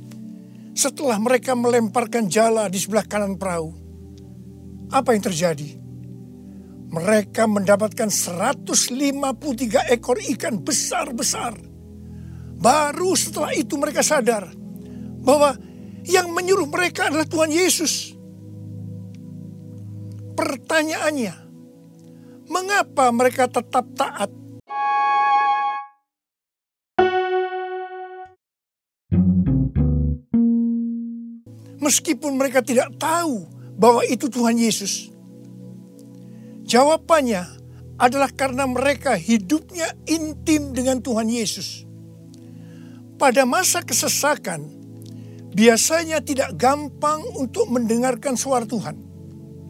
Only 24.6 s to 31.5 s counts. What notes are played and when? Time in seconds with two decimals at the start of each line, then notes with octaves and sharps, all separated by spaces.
24.73 G#5 C#6
26.98 F#4
29.12 F#2 F3 F#3
29.46 A#1 C#3 C4
29.75 D2 D3 D#3 B3
30.34 A#3